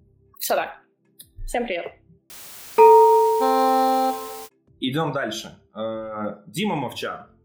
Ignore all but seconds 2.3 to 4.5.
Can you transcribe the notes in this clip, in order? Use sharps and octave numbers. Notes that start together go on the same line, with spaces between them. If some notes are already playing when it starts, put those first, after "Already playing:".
A4 A#5
C4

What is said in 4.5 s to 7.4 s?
Идем дальше. Э, Дима Мовчан.